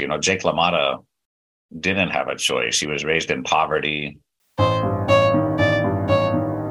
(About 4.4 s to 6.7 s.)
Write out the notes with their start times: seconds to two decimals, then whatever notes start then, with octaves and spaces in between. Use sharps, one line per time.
4.58 A1 C5
4.83 G2
5.08 A1 C#5
5.34 D#3
5.59 A1 D5
5.84 G2
6.09 A1 C#5
6.34 D#3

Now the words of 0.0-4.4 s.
You know, Jake LaMotta didn't have a choice. He was raised in poverty